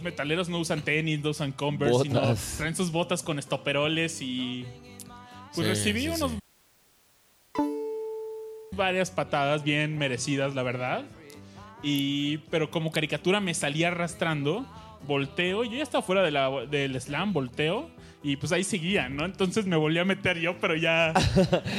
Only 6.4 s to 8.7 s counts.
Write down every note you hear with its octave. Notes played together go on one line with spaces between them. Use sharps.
D4 A4 B5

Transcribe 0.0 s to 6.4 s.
metaleros no usan tenis, no usan Converse, sino traen sus botas con estoperoles y pues Sí, recibí sí, unos sí.